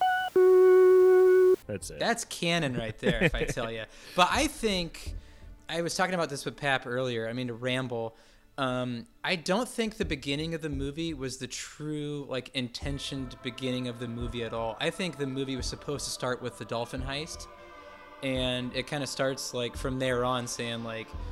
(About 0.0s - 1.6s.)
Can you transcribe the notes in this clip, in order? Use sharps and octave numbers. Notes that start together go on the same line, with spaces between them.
F#5
F#4